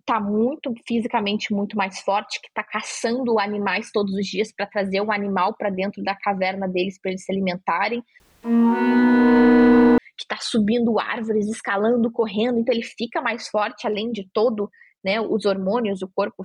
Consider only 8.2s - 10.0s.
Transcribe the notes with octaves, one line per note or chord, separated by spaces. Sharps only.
A#3 E4
F#3
B3 C#4
D#3
A#2
G#3
D#4
A#2
G#3
C#4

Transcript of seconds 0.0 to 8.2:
está muito fisicamente muito mais forte, que está caçando animais todos os dias para trazer o animal para dentro da caverna deles para eles se alimentarem,